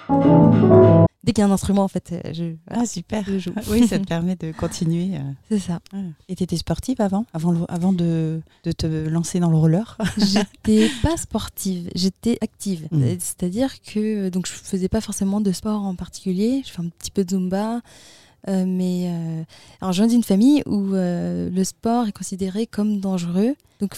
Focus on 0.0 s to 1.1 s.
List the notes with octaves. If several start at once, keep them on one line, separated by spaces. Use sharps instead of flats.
E2 C#4
C#3 E3 D4
A2
F#3
F#4
G#2 E4
E3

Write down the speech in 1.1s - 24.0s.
dès qu'il y a un instrument, en fait, je, Ah, super. je joue. Oui, ça te permet de continuer. euh. C'est ça. Et tu étais sportive avant Avant, le- avant de, de te lancer dans le roller? J'étais pas sportive, j'étais active. Mm. Euh, C'est-à-dire que donc je faisais pas forcément de sport en particulier. Je fais un petit peu de zumba, mais euh, alors je viens d'une famille où euh, le sport est considéré comme dangereux, donc il